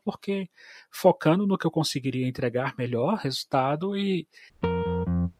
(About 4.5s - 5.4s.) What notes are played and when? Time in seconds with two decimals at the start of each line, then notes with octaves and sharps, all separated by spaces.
4.63 F2 A#4
4.85 F2
5.07 F2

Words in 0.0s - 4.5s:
porque focando no que eu conseguiria entregar melhor resultado e,